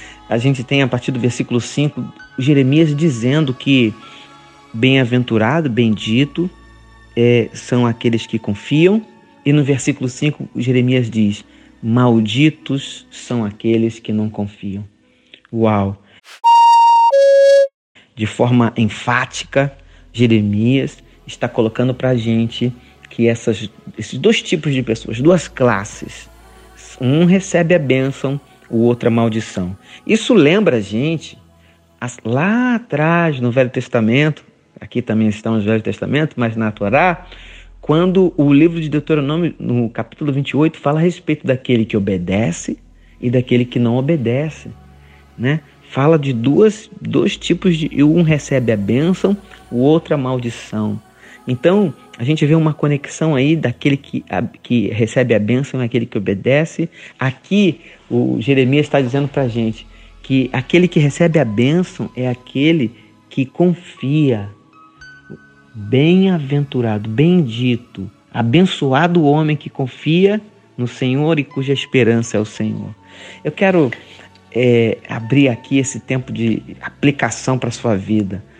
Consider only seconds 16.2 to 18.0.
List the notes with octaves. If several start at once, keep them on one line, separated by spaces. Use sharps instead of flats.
A#5
C#5